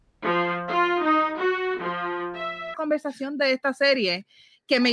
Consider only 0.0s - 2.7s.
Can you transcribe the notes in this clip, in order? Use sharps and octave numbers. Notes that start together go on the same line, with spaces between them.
F3
F4
D#4
F#4
F3
E5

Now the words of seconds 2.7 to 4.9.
conversación de esta serie que me